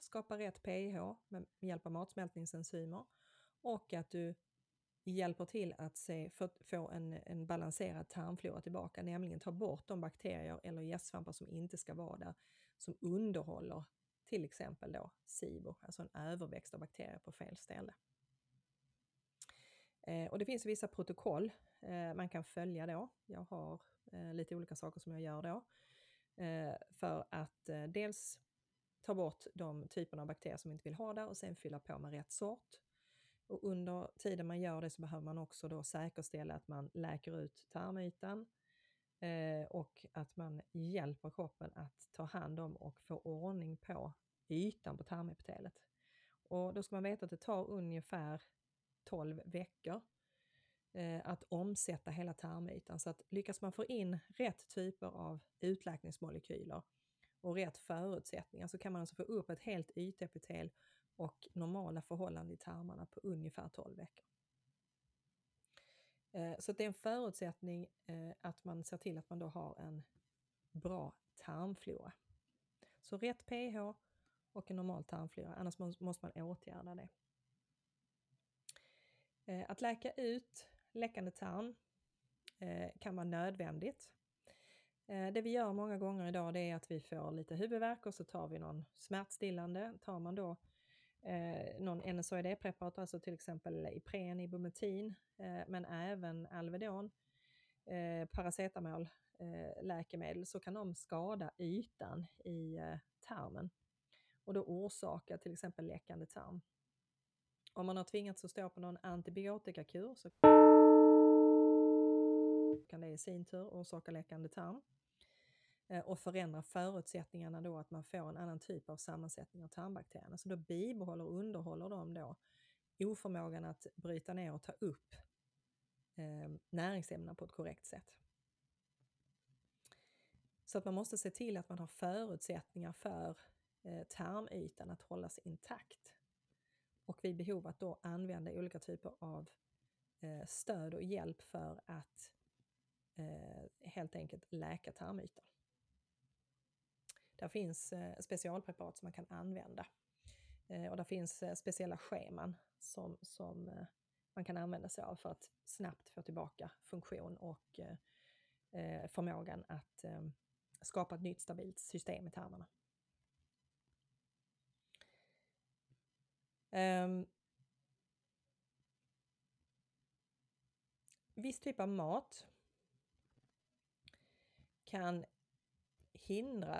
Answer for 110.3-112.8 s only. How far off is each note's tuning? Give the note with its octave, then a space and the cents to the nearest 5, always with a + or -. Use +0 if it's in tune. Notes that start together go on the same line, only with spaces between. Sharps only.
D#4 -25 A4 +0